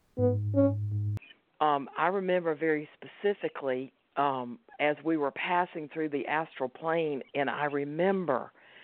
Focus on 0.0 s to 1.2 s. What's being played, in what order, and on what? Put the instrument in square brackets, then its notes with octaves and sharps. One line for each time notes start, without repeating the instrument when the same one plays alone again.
[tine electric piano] G#2 [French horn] B3
[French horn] C#4
[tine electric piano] G#2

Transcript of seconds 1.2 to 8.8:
um, I remember very specifically um, as we were passing through the astral plane, and I remember